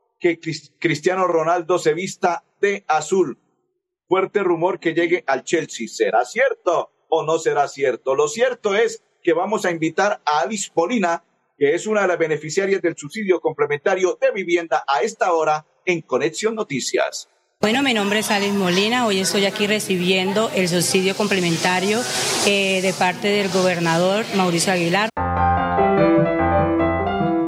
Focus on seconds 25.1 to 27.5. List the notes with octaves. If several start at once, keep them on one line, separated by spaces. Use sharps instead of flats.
F2 A5
F2 G5
F2 F5
G3 E5
E3 D5
D5
E3
E5
F2
D5
E3
F2 E5
G3
F5
E3